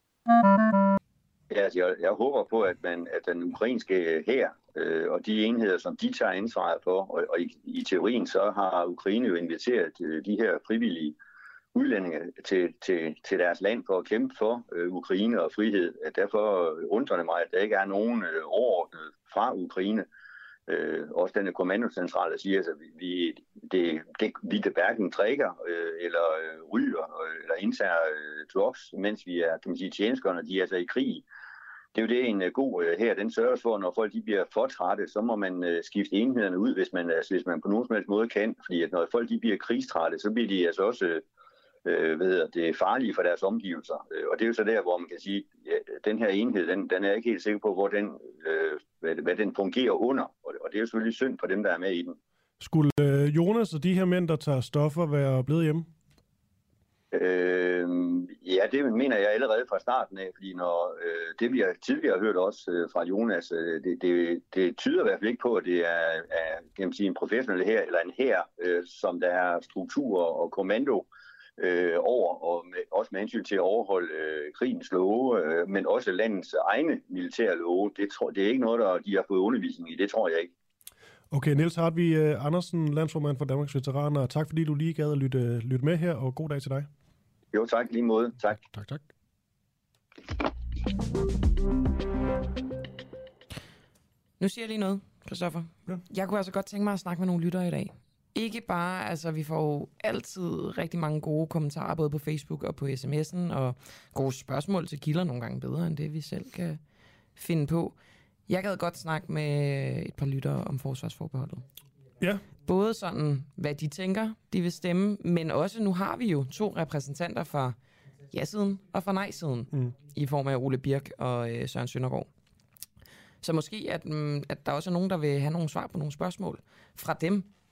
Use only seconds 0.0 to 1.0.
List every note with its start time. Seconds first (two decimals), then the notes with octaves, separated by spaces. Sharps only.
0.28 A#3
0.43 G3
0.57 A3
0.72 G3